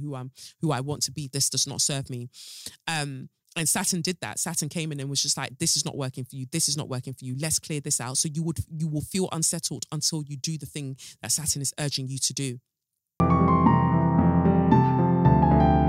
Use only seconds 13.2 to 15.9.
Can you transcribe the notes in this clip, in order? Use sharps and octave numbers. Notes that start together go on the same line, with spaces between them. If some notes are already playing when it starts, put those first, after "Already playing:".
Already playing: F2 C3 E3 D6
C#6
G3
C6
C3 A#5
E3
F2
G3
C3 A5
F3
D2 A5
G#5
D2
G5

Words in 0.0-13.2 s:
who i'm who i want to be this does not serve me um and Saturn did that. Saturn came in and was just like, "This is not working for you. This is not working for you. Let's clear this out." So you would you will feel unsettled until you do the thing that Saturn is urging you to do.